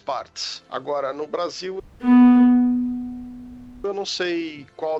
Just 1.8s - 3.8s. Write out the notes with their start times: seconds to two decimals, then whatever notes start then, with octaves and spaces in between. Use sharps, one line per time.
2.02 B3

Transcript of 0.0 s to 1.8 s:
partes. Agora, no Brasil,